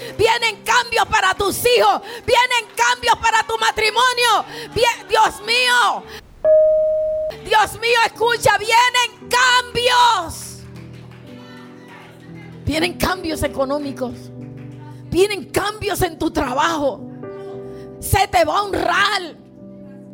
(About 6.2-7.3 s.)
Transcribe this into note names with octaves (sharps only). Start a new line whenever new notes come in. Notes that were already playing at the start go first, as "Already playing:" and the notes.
D#5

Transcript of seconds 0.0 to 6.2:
vienen cambios para tus hijos, vienen cambios para tu matrimonio. Dios mío,